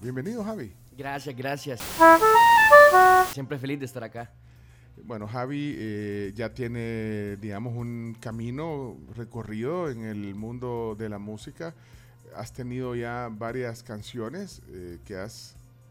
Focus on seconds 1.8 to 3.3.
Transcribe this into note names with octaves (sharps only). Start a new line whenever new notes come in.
E4
A4
A#5
A5
D5
F#4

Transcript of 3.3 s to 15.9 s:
Siempre feliz de estar acá. Bueno, Javi eh, ya tiene, digamos, un camino recorrido en el mundo de la música. Has tenido ya varias canciones eh, que has